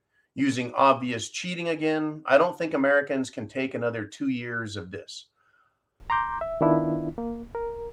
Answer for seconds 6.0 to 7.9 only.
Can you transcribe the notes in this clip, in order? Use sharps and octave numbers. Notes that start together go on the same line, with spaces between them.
A#5 C6 D6 G6
E5
D#3 B3 D4 E4 F4
A#3
A#4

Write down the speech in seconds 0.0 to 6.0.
using obvious cheating again. I don't think Americans can take another two years of this.